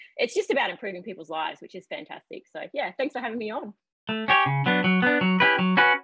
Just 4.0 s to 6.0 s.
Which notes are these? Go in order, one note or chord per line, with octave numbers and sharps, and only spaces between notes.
A3
C#4 G4 C#5
C#3
F#3 B3 D4
F#3
B3 D4
F#3
C#4 E4 G4 B4
F#3
C#4 F#4 B4